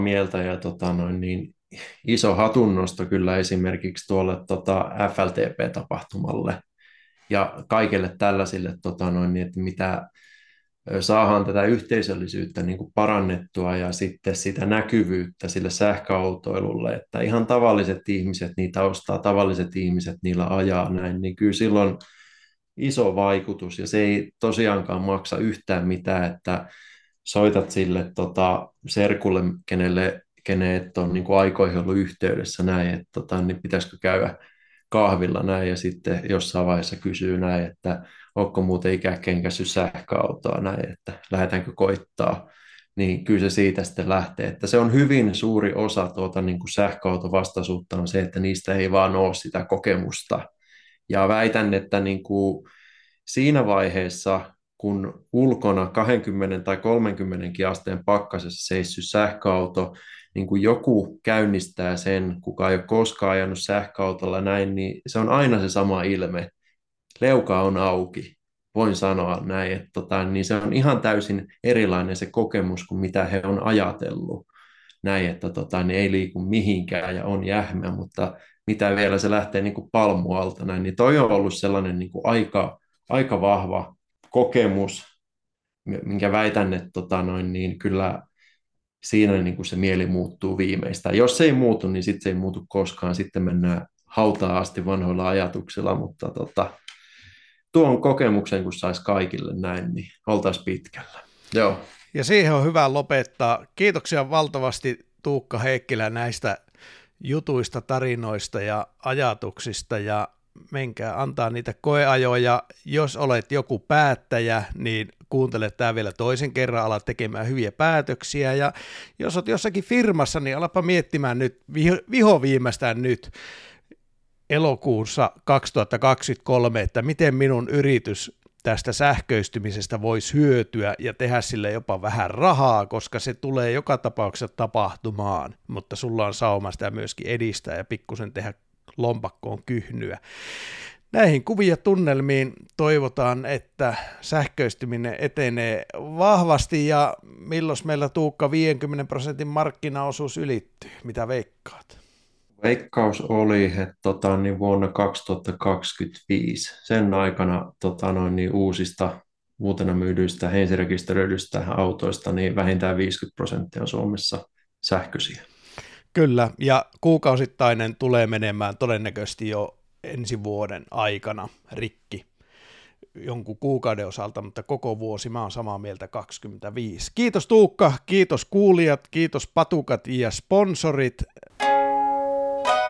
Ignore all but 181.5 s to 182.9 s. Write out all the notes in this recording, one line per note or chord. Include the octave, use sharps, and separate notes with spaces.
C#4 G#4
B4 D#5 F#5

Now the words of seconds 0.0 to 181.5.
mieltä ja tota noin, niin iso hatunnosto kyllä esimerkiksi tuolle tota FLTP-tapahtumalle ja kaikille tällaisille, tota noin, niin, että mitä saadaan tätä yhteisöllisyyttä niin kuin parannettua ja sitten sitä näkyvyyttä sille sähköautoilulle, että ihan tavalliset ihmiset niitä ostaa, tavalliset ihmiset niillä ajaa näin, niin kyllä silloin iso vaikutus ja se ei tosiaankaan maksa yhtään mitään, että soitat sille tota, serkulle, kenelle, kenet on niin kuin aikoihin ollut yhteydessä näin, että tota, niin pitäisikö käydä kahvilla näin ja sitten jossain vaiheessa kysyy näin, että onko muuten ikäkenkäsy sähköautoa näin, että lähdetäänkö koittaa, niin kyllä se siitä sitten lähtee. Että se on hyvin suuri osa tuota niin kuin sähköautovastaisuutta on se, että niistä ei vaan ole sitä kokemusta. Ja väitän, että niin kuin siinä vaiheessa, kun ulkona 20 tai 30 asteen pakkasessa seissyt sähköauto, niin kun joku käynnistää sen, kuka ei ole koskaan ajanut sähköautolla näin, niin se on aina se sama ilme. Leuka on auki, voin sanoa näin, että tota, niin se on ihan täysin erilainen se kokemus kuin mitä he on ajatellut. Näin, että tota, niin ei liiku mihinkään ja on jähmä, mutta mitä vielä se lähtee niin kuin palmualta näin, niin toi on ollut sellainen niin kuin aika, aika vahva kokemus, minkä väitän, että tota noin, niin kyllä siinä niin kuin se mieli muuttuu viimeistään. Jos se ei muutu, niin sitten se ei muutu koskaan. Sitten mennään hautaa asti vanhoilla ajatuksilla, mutta tota, tuon kokemuksen, kun saisi kaikille näin, niin oltaisiin pitkällä. Joo. Ja siihen on hyvä lopettaa. Kiitoksia valtavasti Tuukka Heikkilä näistä jutuista, tarinoista ja ajatuksista ja menkää antaa niitä koeajoja. Jos olet joku päättäjä, niin kuuntele tämä vielä toisen kerran, ala tekemään hyviä päätöksiä. Ja jos olet jossakin firmassa, niin alapa miettimään nyt, viho viimeistään nyt, elokuussa 2023, että miten minun yritys tästä sähköistymisestä voisi hyötyä ja tehdä sille jopa vähän rahaa, koska se tulee joka tapauksessa tapahtumaan, mutta sulla on sauma sitä myöskin edistää ja pikkusen tehdä lompakkoon kyhnyä. Näihin kuvia tunnelmiin toivotaan, että sähköistyminen etenee vahvasti ja milloin meillä Tuukka 50 prosentin markkinaosuus ylittyy? Mitä veikkaat? Veikkaus oli, että tota, niin vuonna 2025 sen aikana tota, noin, niin uusista uutena myydyistä heinsirekisteröidyistä autoista niin vähintään 50 prosenttia on Suomessa sähköisiä. Kyllä, ja kuukausittainen tulee menemään todennäköisesti jo ensi vuoden aikana rikki jonkun kuukauden osalta, mutta koko vuosi mä oon samaa mieltä 25. Kiitos Tuukka, kiitos kuulijat, kiitos patukat ja sponsorit.